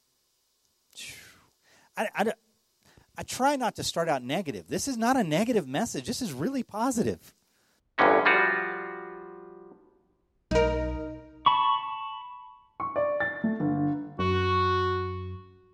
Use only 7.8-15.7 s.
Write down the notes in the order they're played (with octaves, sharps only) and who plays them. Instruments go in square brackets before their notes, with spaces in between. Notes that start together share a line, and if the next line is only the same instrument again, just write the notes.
[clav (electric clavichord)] G1 E2 G2 D3 C#4 D#4
F3 G3 F4 F#4
[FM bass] B1 [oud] D#4 A#4
[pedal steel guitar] A5 B5 C#6
[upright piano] C#6
D5
A6
A3
G1
[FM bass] F#2 [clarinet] F#4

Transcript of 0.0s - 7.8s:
I, I, I try not to start out negative. This is not a negative message. This is really positive.